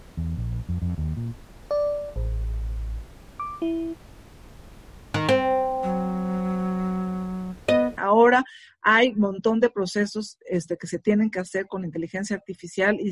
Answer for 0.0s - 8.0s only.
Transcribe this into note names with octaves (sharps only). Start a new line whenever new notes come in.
E2
A#1
F2
F2
D#2
A#2
D5
A1
D6
E4
D#3
C4
F#3
B3 D#5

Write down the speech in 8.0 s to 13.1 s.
Ahora hay un montón de procesos este, que se tienen que hacer con inteligencia artificial y